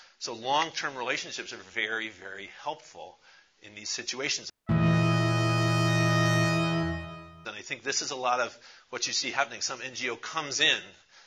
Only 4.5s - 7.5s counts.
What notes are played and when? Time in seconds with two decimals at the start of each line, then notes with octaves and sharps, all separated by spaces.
4.69 E2 A#2 E3 A3 D#5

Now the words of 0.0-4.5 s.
So long term relationships are very, very helpful in these situations.